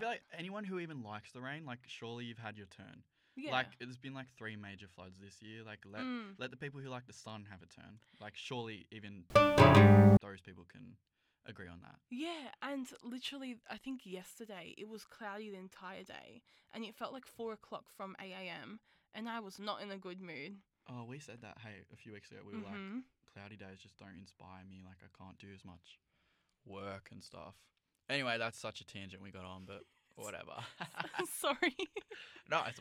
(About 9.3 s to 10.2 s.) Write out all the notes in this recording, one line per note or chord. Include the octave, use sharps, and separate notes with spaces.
D4
F2 C#3 E4
G#2 G3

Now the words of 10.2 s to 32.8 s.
those people can agree on that. Yeah, and literally, I think yesterday it was cloudy the entire day, and it felt like four o'clock from eight a.m. and I was not in a good mood. Oh, we said that. Hey, a few weeks ago, we were like, Mhm. cloudy days just don't inspire me. Like, I can't do as much work and stuff. Anyway, that's such a tangent we got on, but whatever. Sorry. no, it's